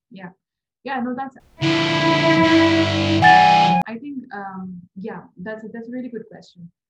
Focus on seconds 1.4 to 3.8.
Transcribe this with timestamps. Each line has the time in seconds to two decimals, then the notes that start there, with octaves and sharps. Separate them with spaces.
1.62 D3 F3 E4
2.44 G2 D3
3.22 E3 G3 F#5 G#5 A6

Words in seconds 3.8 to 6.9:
I think. Um, yeah, that's that's a really good question,